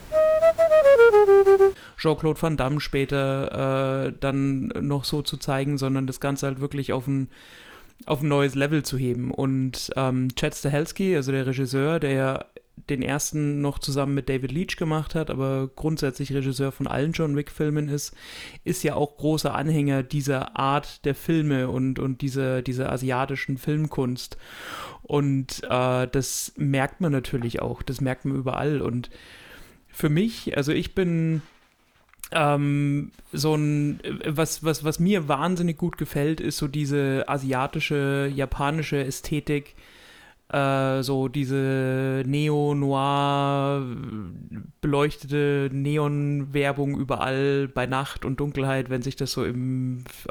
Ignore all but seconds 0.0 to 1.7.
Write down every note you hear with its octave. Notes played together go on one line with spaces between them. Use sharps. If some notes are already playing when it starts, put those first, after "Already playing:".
D#5
E5
E5
D#5
C#5
A#4
G#4
G4
G4
G4